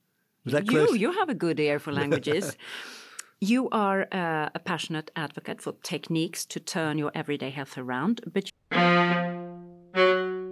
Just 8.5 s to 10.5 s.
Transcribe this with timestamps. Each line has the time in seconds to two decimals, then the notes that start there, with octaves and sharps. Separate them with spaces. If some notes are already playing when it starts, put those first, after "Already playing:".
8.74 F3
9.95 F#3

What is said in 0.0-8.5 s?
Is that close? You, you have a good ear for languages. You are uh, a passionate advocate for techniques to turn your everyday health around, but